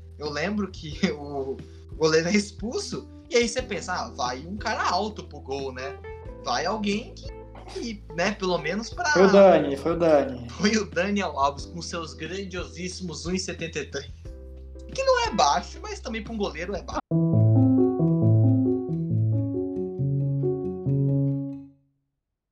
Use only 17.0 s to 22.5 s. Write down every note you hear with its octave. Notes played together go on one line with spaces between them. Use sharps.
E3
A2
C4
F#4
E3
A2
C4
F#4
E3
A2
C#4
F#4
F#3
C#3
C#4
F#4
F#3
C#3
C#4